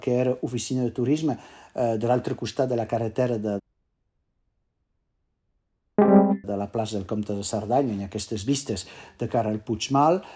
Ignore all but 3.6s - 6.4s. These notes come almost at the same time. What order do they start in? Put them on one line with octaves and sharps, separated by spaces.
G#3 G4 C4 G3